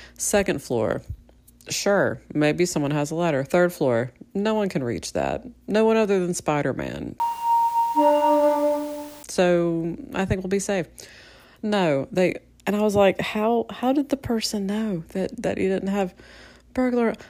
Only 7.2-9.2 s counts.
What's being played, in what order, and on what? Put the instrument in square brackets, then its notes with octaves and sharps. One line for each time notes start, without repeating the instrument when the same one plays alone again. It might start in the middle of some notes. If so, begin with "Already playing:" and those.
Already playing: [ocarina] A#5
A#5
[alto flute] D4 [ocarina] A#5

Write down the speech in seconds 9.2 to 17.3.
So I think we'll be safe. No, they and I was like, how how did the person know that that he didn't have burglar?